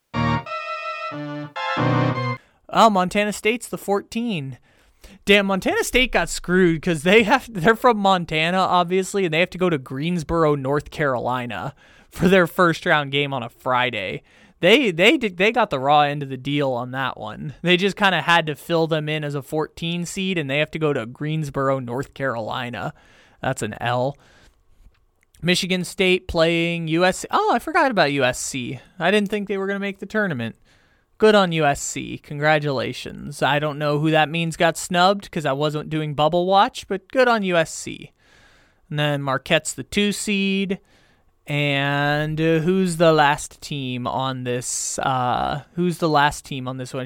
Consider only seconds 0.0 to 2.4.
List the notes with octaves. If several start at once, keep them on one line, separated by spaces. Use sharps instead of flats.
D#2 A#2 C#5 F5 A#5 D6
D#5 E5
D3
C5 E5 F5 G#5 A5
F#2 B2 D#3 C4 D4
B2 C5 C6